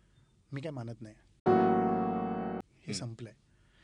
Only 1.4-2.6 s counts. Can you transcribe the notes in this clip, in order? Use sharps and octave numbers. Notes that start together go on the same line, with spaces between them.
A1 A2 F#3 A#3 F#4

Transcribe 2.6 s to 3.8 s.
हं. संपलं आहे